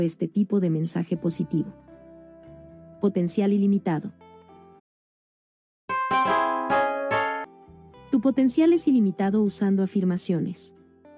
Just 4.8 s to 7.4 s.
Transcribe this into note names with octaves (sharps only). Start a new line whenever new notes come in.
C5
C4 G5
C4 E4 G#4
C#4 G#4 D#5
A4 C#5 D#5 F5